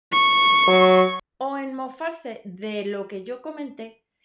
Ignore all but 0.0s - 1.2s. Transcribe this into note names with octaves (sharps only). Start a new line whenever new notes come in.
C#6
F#3